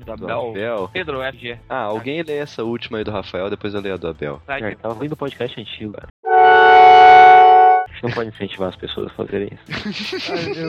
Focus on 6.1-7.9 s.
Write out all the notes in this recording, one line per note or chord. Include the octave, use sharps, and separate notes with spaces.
F#4 G#4 A4 C#5 F#5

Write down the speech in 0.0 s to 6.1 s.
Do Do Abel. Abel. Pedro FG. Ah, alguém lê essa última aí do Rafael, depois eu leio a do Abel. Vai, É, tava ouvindo podcast antigo, cara.